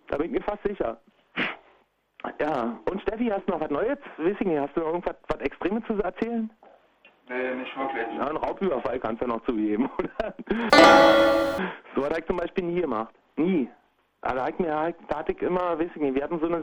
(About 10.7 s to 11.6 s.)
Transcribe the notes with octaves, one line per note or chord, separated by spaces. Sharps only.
D4
E3
C#4